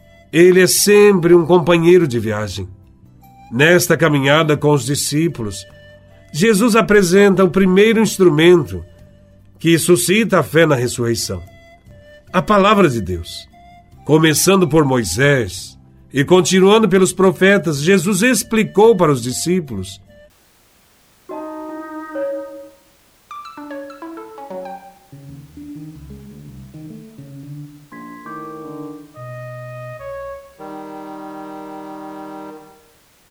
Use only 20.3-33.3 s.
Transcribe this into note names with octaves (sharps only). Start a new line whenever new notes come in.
D#4 F#4 D#5 A5
E4
C#5
D6
E6
D4
C#5
E6
E4
A4
C#4
F#3
G5
C#3
D#2
D4
D#3
C#2
G#3
D2
C2
D#3
A3
C#3
D3
A#1 C6 G#6 B6
A2 D#3 C#6 D6 G6
D3
B2 D#5
B1 C#5
D#3 G3